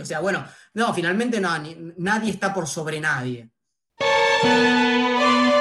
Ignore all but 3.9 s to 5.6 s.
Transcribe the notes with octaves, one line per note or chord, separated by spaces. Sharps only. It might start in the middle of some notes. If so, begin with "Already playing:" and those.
A#4 C5 C#5 A5
B3
D5 C6